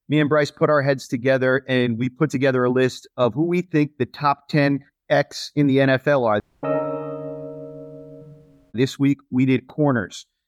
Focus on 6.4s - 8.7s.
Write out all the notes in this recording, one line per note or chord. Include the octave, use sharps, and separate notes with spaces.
D3 C#4 A#4 C#5 D#5 E6